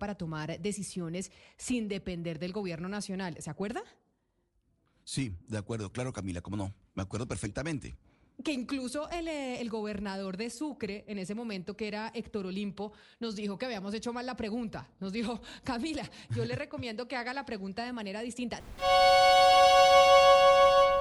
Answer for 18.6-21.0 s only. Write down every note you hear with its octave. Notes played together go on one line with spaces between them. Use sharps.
C#5 F#5